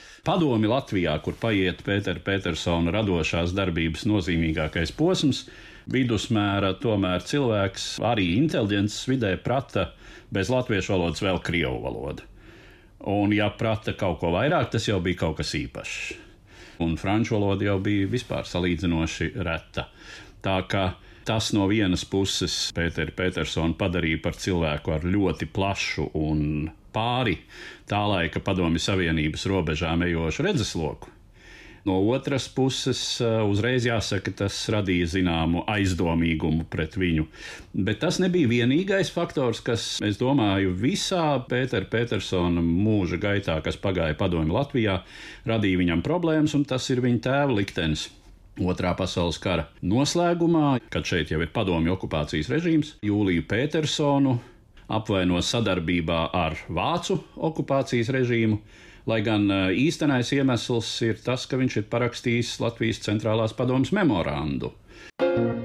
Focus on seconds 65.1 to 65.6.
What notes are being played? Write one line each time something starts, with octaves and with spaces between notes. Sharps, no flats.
C#4 F4 C5
A#2 A#3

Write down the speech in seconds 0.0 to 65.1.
Padomi Latvijā, kur paiet Pētera Petersona radošās darbības nozīmīgākais posms, vidusmēra tomēr cilvēks arī inteliģents vidē prata bez latviešu valodas vēl krievu valodu. Un, ja prata kaut ko vairāk, tas jau bija kaut kas īpašs. Un franču valoda jau bija vispār salīdzinoši reta. Tā kā tas no vienas puses Pēteru Petersonu padarīja par cilvēku ar ļoti plašu un pāri tā laika Padomju Savienības robežām ejošu redzesloku. No otras puses, eh, uzreiz jāsaka, tas radīja zināmu aizdomīgumu pret viņu. Bet tas nebija vienīgais faktors, kas, es domāju, visā Pētera Petersona mūža gaitā, kas pagāja padomju Latvijā, radīja viņam problēmas, un tas ir viņa tēva liktenis. Otrā pasaules kara noslēgumā, kad šeit jau ir padomju okupācijas režīms, Jūliju Petersonu apvaino sadarbībā ar Vācu okupācijas režīmu, lai gan e, īstenais iemesls ir tas, ka viņš ir parakstījis Latvijas centrālās padomas memorandu.